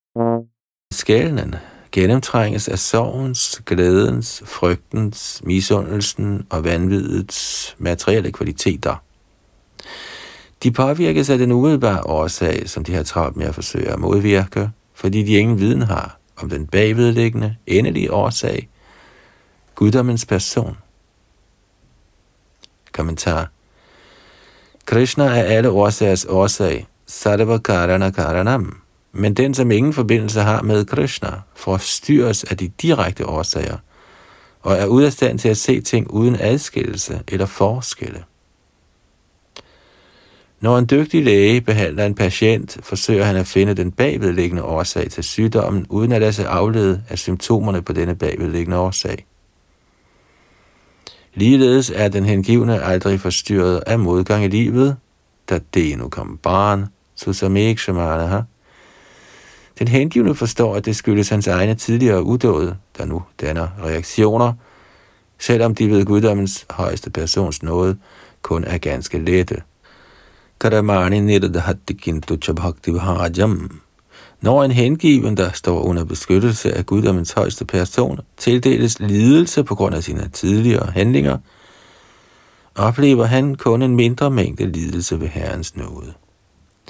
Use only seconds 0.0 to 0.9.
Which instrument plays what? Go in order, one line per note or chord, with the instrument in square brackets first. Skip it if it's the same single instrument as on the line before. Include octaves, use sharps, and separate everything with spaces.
[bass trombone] A#2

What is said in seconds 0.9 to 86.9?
skælden, gennemtrænges af sorgens, glædens, frygtens, misundelsen og vanvidets materielle kvaliteter. De påvirkes af den umiddelbare årsag, som de har travlt med at forsøge at modvirke, fordi de ingen viden har om den bagvedliggende, endelige årsag, guddommens person. Kommentar Krishna er alle årsagers årsag, Sarva Karana Karanam. Men den, som ingen forbindelse har med Krishna, forstyrres af de direkte årsager, og er ude af stand til at se ting uden adskillelse eller forskelle. Når en dygtig læge behandler en patient, forsøger han at finde den bagvedliggende årsag til sygdommen, uden at lade sig aflede af symptomerne på denne bagvedliggende årsag. Ligeledes er den hengivne aldrig forstyrret af modgang i livet, da det endnu kom barn, Susamekshamanaha. Den hengivne forstår, at det skyldes hans egne tidligere udåde, der nu danner reaktioner, selvom de ved guddommens højeste persons nåde kun er ganske lette. Karamani nirdhatti kintu. Når en hengiven, der står under beskyttelse af guddommens højeste person, tildeles lidelse på grund af sine tidligere handlinger, oplever han kun en mindre mængde lidelse ved Herrens nåde.